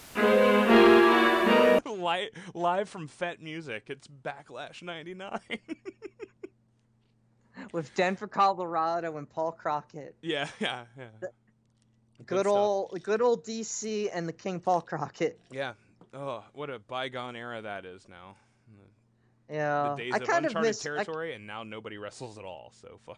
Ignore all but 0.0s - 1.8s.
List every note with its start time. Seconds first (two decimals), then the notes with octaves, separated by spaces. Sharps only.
0.16 G#3 B3 C5
0.67 A#3 F4 G4 A#4 E5 G#5
1.08 E4 F#4 D5
1.43 G3 A3 B3 A#4 D#5 A#5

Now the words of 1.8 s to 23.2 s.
live, live from Fete Music. It's Backlash '99. with Denver, Colorado, and Paul Crockett. yeah, yeah, yeah. Good stuff. old, good old DC and the King Paul Crockett. Yeah. Oh, what a bygone era that is now. Yeah, The days I of kind of uncharted miss. I, territory, and now nobody wrestles at all. So fuck.